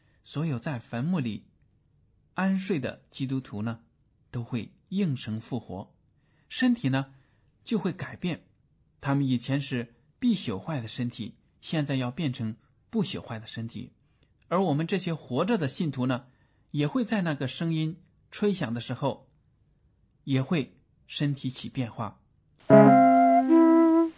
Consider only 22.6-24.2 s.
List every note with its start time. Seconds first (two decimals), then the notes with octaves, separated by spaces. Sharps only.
22.70 C#3 G#3 E5
22.86 C4 F5
23.48 E4